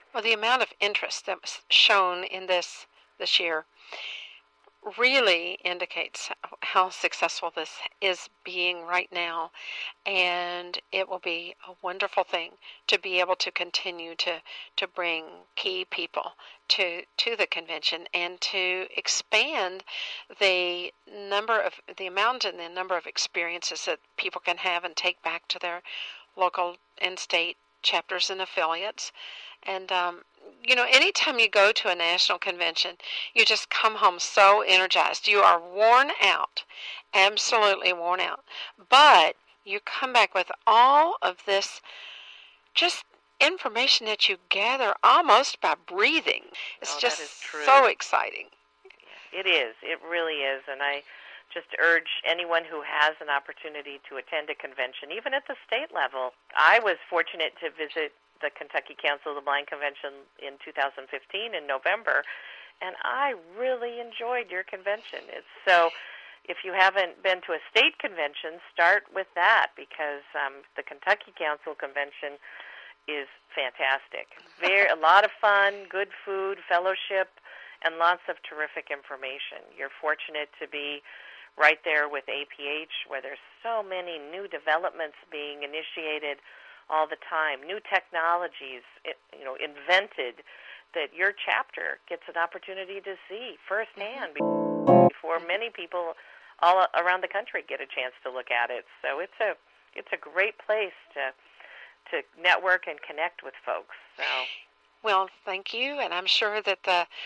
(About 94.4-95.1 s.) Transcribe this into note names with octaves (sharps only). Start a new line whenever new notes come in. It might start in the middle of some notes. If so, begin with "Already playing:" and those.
Already playing: E3 A3 D4 C5
C3 F3 G#3 C#5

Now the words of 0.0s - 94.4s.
Well, the amount of interest that was shown in this this year really indicates how successful this is being right now. And it will be a wonderful thing to be able to continue to, to bring key people to, to the convention and to expand the number of the amount and the number of experiences that people can have and take back to their local and state chapters and affiliates. And um, you know, anytime you go to a national convention, you just come home so energized. You are worn out, absolutely worn out. But you come back with all of this just information that you gather almost by breathing. It's oh, just so exciting. It is. It really is. And I just urge anyone who has an opportunity to attend a convention, even at the state level. I was fortunate to visit the Kentucky Council of the Blind Convention in 2015 in November, and I really enjoyed your convention. It's so. If you haven't been to a state convention, start with that because um, the Kentucky Council convention is fantastic. Very a lot of fun, good food, fellowship, and lots of terrific information. You're fortunate to be right there with APH, where there's so many new developments being initiated all the time, new technologies, you know, invented that your chapter gets an opportunity to see firsthand mm-hmm.